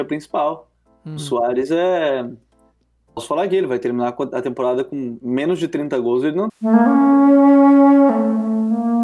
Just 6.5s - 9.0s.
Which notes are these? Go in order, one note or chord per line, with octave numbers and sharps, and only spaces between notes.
A3
A#3
C#4
A3
A3
A#3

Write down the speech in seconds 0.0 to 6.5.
a principal. Hum. O Soares é. Posso falar que ele vai terminar a temporada com menos de 30 gols, ele não